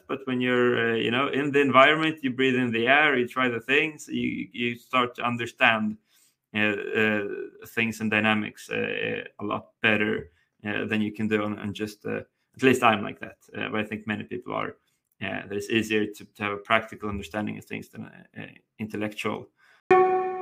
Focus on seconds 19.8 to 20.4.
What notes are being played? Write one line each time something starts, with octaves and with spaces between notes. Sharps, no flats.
F#4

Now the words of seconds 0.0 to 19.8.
but when you're, uh, you know, in the environment, you breathe in the air, you try the things, you you start to understand uh, uh things and dynamics uh, a lot better uh, than you can do on, on just. at least I'm like that, but I think many people are. Yeah, it's easier to, to have a practical understanding of things than intellectual,